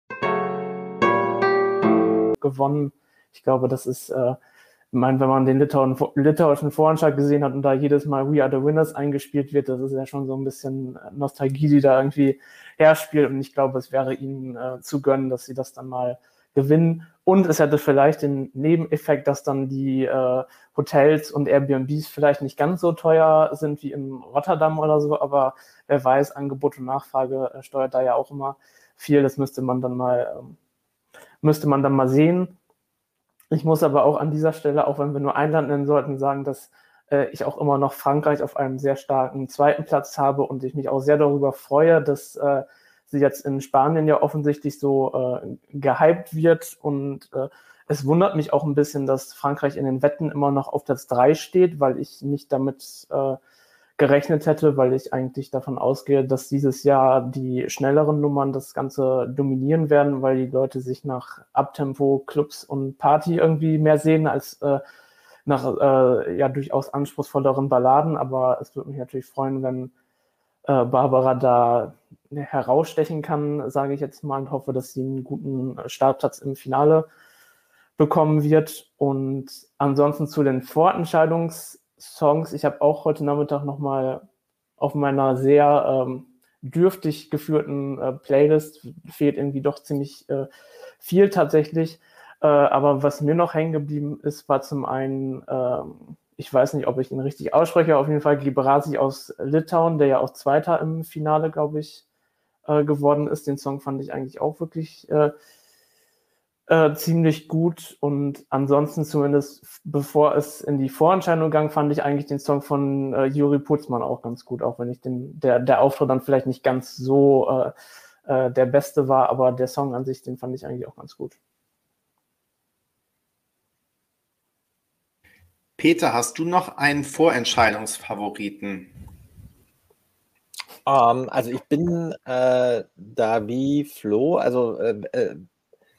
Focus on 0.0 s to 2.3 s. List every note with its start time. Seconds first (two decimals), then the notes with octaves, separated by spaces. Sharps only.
0.10 C5
0.22 C#3 F#3 A3 C#5
1.02 A#2 G3 C#5
1.42 G4
1.82 A2 F3 A3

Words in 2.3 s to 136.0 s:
gewonnen. Ich glaube, das ist, äh, meine, wenn man den Litauen, litauischen Vorentscheid gesehen hat und da jedes Mal We Are the Winners eingespielt wird, das ist ja schon so ein bisschen Nostalgie, die da irgendwie herspielt. Und ich glaube, es wäre ihnen äh, zu gönnen, dass sie das dann mal gewinnen. Und es hätte vielleicht den Nebeneffekt, dass dann die äh, Hotels und Airbnbs vielleicht nicht ganz so teuer sind wie in Rotterdam oder so, aber wer weiß, Angebot und Nachfrage äh, steuert da ja auch immer viel. Das müsste man dann mal, ähm, müsste man dann mal sehen. Ich muss aber auch an dieser Stelle, auch wenn wir nur ein Land nennen sollten, sagen, dass äh, ich auch immer noch Frankreich auf einem sehr starken zweiten Platz habe und ich mich auch sehr darüber freue, dass äh, sie jetzt in Spanien ja offensichtlich so äh, gehypt wird. Und äh, es wundert mich auch ein bisschen, dass Frankreich in den Wetten immer noch auf Platz 3 steht, weil ich nicht damit äh, gerechnet hätte, weil ich eigentlich davon ausgehe, dass dieses Jahr die schnelleren Nummern das Ganze dominieren werden, weil die Leute sich nach Abtempo, Clubs und Party irgendwie mehr sehen als äh, nach äh, ja durchaus anspruchsvolleren Balladen. Aber es würde mich natürlich freuen, wenn äh, Barbara da herausstechen kann, sage ich jetzt mal, und hoffe, dass sie einen guten Startplatz im Finale bekommen wird. Und ansonsten zu den Vorentscheidungssongs. Ich habe auch heute Nachmittag nochmal auf meiner sehr ähm, dürftig geführten äh, Playlist, fehlt irgendwie doch ziemlich äh, viel tatsächlich. Äh, aber was mir noch hängen geblieben ist, war zum einen ähm, ich weiß nicht, ob ich ihn richtig ausspreche, auf jeden Fall Gibrasi aus Litauen, der ja auch Zweiter im Finale, glaube ich, äh, geworden ist. Den Song fand ich eigentlich auch wirklich äh, äh, ziemlich gut und ansonsten zumindest bevor es in die Vorentscheidung ging, fand ich eigentlich den Song von äh, Juri Putzmann auch ganz gut, auch wenn ich den, der, der Auftritt dann vielleicht nicht ganz so äh, äh, der beste war, aber der Song an sich, den fand ich eigentlich auch ganz gut. Peter, hast du noch einen Vorentscheidungsfavoriten? Um, ähm, also ich bin äh, da wie Flo, also äh, äh,